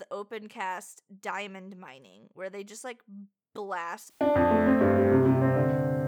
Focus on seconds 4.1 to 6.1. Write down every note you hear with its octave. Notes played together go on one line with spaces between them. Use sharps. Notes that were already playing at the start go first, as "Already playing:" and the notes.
D4
F2
A3
C4
G2
G3
C3
C3
C4
D3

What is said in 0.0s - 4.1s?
the open cast diamond mining, where they just like blast